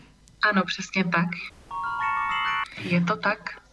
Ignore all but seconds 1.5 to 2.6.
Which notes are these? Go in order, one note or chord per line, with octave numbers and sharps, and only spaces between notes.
A#5 C#6
B5 F6
A5 C#6 A6 A#6 C#7 E7
D6 C#7
D#6 E6 A#6 C7 E7 F#7
C#6 F#6 G6 A6 A#6 D7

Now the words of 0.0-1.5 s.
Áno, přesně tak.